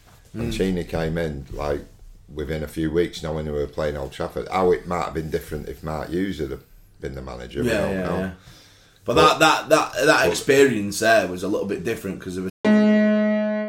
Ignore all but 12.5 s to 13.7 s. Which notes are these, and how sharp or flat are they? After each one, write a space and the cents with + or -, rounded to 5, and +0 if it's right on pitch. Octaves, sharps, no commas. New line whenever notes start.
G#3 +35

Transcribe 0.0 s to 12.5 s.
Mancini came in like within a few weeks, knowing they were playing Old Trafford. How it might have been different if Mark Hughes had been the manager. we Yeah, yeah, know. yeah. But, that that that that experience there was a little bit different because there were